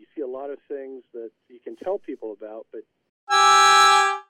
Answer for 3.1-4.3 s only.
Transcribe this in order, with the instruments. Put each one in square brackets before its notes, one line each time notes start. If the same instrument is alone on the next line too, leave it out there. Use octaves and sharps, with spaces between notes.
[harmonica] G4 G#5 E6